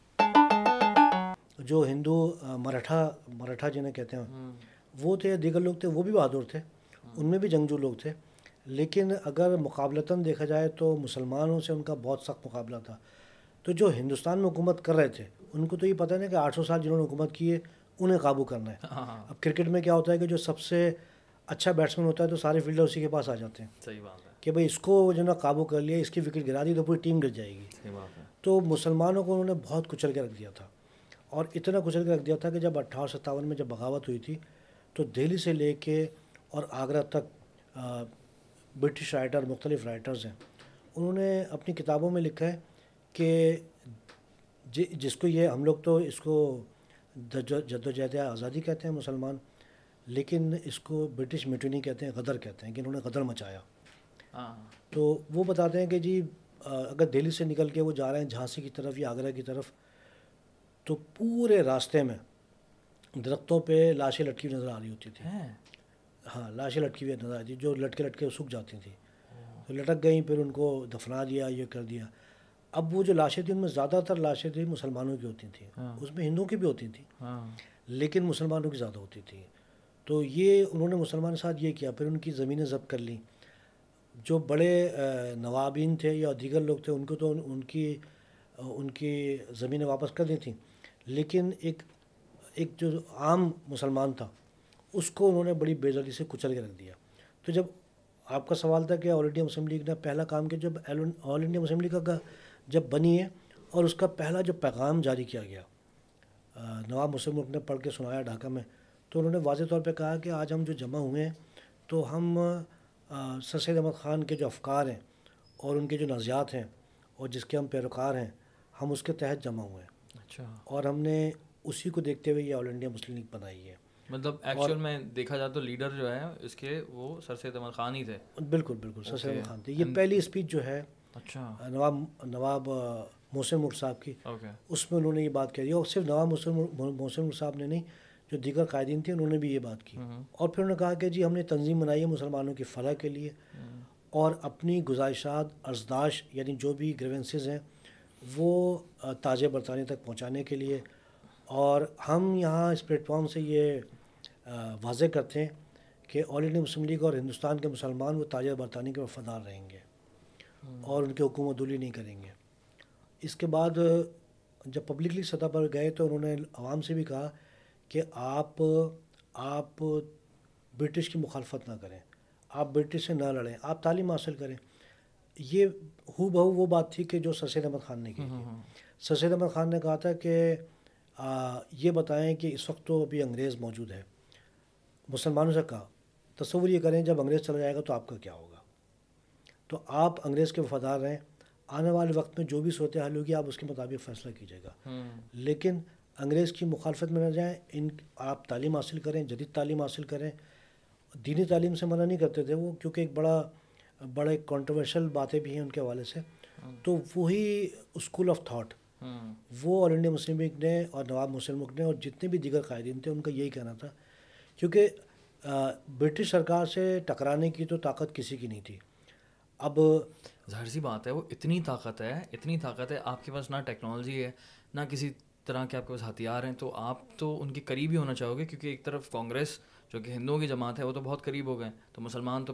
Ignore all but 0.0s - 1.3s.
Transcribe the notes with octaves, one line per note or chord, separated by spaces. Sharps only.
G#3 A5
D4 B5
G#3 A5
B3 A5
G#3 A5
D4 G#5
F#3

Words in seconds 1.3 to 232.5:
جو ہندو مراٹھا مراٹھا جنہیں کہتے ہیں وہ تھے دیگر لوگ تھے وہ بھی بہادر تھے۔ ان میں بھی جنگجو لوگ تھے۔ لیکن اگر مقابلتاً دیکھا جائے تو مسلمانوں سے ان کا بہت سخت مقابلہ تھا۔ تو جو ہندوستان میں حکومت کر رہے تھے ان کو تو یہ پتہ نہیں کہ آٹھ سو سال جنہوں نے حکومت کی ہے انہیں قابو کرنا ہے۔ ہاں۔ اب کرکٹ میں کیا ہوتا ہے کہ جو سب سے اچھا بیٹسمین ہوتا ہے تو سارے فیلڈر اسی کے پاس آ جاتے ہیں۔ صحیح بات ہے۔ کہ بھائی اس کو جو ہے نا قابو کر لیا اس کی وکٹ گرا دی تو پوری ٹیم گر جائے گی۔ صحیح بات ہے۔ تو مسلمانوں کو انہوں نے بہت کچل کے رکھ دیا تھا۔ اور اتنا کچل کے رکھ دیا تھا کہ جب اٹھارہ ستاون میں جب بغاوت ہوئی تھی تو دہلی سے لے کے اور آگرہ تک برٹش رائٹر مختلف رائٹرز ہیں۔ انہوں نے اپنی کتابوں میں لکھا ہے کہ جی- جس کو یہ ہم لوگ تو اس کو جد و جہد آزادی کہتے ہیں مسلمان لیکن اس کو برٹش میٹونی کہتے ہیں غدر کہتے ہیں کہ انہوں نے غدر مچایا۔ تو وہ بتاتے ہیں کہ جی اگر دہلی سے نکل کے وہ جا رہے ہیں جھانسی کی طرف یا آگرہ کی طرف تو پورے راستے میں درختوں پہ لاشیں لٹکی ہوئی نظر آ رہی ہوتی تھیں ہیں۔ ہاں لاشیں لٹکی ہوئی نظر آ رہی تھی جو لٹکے لٹکے سوکھ جاتی تھیں۔ تو لٹک گئیں پھر ان کو دفنا دیا یہ کر دیا۔ اب وہ جو لاشیں تھیں ان میں زیادہ تر لاشیں تھیں مسلمانوں کی ہوتی تھیں۔ ہاں۔ اس میں ہندوؤں کی بھی ہوتی تھیں ہاں۔ لیکن مسلمانوں کی زیادہ ہوتی تھیں۔ تو یہ انہوں نے مسلمان کے ساتھ یہ کیا پھر ان کی زمینیں ضبط کر لیں۔ جو بڑے نوابین تھے یا دیگر لوگ تھے ان کو تو ان- کی ان کی زمینیں واپس کر دی تھیں۔ لیکن ایک ایک جو عام مسلمان تھا، اس کو انہوں نے بڑی بےزتی سے کچل کے رکھ دیا۔ تو جب آپ کا سوال تھا کہ آل انڈیا مسلم لیگ نے پہلا کام کیا، جب آل انڈیا مسلم لیگ کا جب بنی ہے اور اس کا پہلا جو پیغام جاری کیا گیا نواب مسلم ملک نے پڑھ کے سنایا ڈھاکہ میں، تو انہوں نے واضح طور پہ کہا کہ آج ہم جو جمع ہوئے ہیں، تو ہم سر سید احمد خان کے جو افکار ہیں اور ان کے جو نظریات ہیں اور جس کے ہم پیروکار ہیں، ہم اس کے تحت جمع ہوئے ہیں۔ اچھا۔ اور ہم نے اسی کو دیکھتے ہوئے یہ آل انڈیا مسلم لیگ بنائی ہے۔ مطلب ایکچوئل میں دیکھا جائے تو لیڈر جو ہے اس کے وہ سر سید احمد خان ہی تھے۔ بالکل بالکل سر سید احمد خان تھے۔ یہ پہلی اسپیچ جو ہے اچھا۔ نواب نواب محسن ملک صاحب کی۔ اس میں انہوں نے یہ بات کہی اور صرف نواب محسن محسن ملک صاحب نے نہیں جو دیگر قائدین تھے انہوں نے بھی یہ بات کی۔ اور پھر انہوں نے کہا کہ جی ہم نے تنظیم بنائی ہے مسلمانوں کی فلاح کے لیے۔ اور اپنی گزارشات ارزداش یعنی جو بھی گریونسز ہیں وہ تاج برطانیہ تک پہنچانے کے لیے اور ہم یہاں اس پلیٹفارم سے یہ واضح کرتے ہیں کہ آل انڈیا مسلم لیگ اور ہندوستان کے مسلمان وہ تاج برطانیہ کے وفادار رہیں گے اور ان کی حکومت دولی نہیں کریں گے۔ اس کے بعد جب پبلکلی سطح پر گئے تو انہوں نے عوام سے بھی کہا کہ آپ آپ برٹش کی مخالفت نہ کریں آپ برٹش سے نہ لڑیں آپ تعلیم حاصل کریں۔ یہ ہو بہو وہ بات تھی کہ جو سر سید احمد خان نے کی تھی۔ سر سید احمد خان نے کہا تھا کہ یہ بتائیں کہ اس وقت تو ابھی انگریز موجود ہے۔ مسلمانوں سے کہا تصور یہ کریں جب انگریز چلا جائے گا تو آپ کا کیا ہوگا؟ تو آپ انگریز کے وفادار رہیں۔ آنے والے وقت میں جو بھی صورت حال ہوگی آپ اس کے مطابق فیصلہ کیجیے گا۔ لیکن انگریز کی مخالفت میں نہ جائیں ان آپ تعلیم حاصل کریں جدید تعلیم حاصل کریں۔ دینی تعلیم سے منع نہیں کرتے تھے وہ کیونکہ ایک بڑا بڑا ایک کانٹروورشل باتیں بھی ہیں ان کے حوالے سے، تو وہی اسکول آف تھاٹ وہ آل انڈیا مسلم لیگ نے اور نواب مسلم نے اور جتنے بھی دیگر قائدین تھے، ان کا یہی کہنا تھا۔ کیونکہ برٹش سرکار سے ٹکرانے کی تو طاقت کسی کی نہیں تھی۔ اب ظاہر سی بات ہے، وہ اتنی طاقت ہے، اتنی طاقت ہے، آپ کے پاس نہ ٹیکنالوجی ہے، نہ کسی طرح کے آپ کے پاس ہتھیار ہیں، تو آپ تو ان کے قریب ہی ہونا چاہو گے، کیونکہ ایک طرف کانگریس جو کہ ہندوؤں کی جماعت ہے وہ تو بہت قریب ہو گئے۔ تو مسلمان تو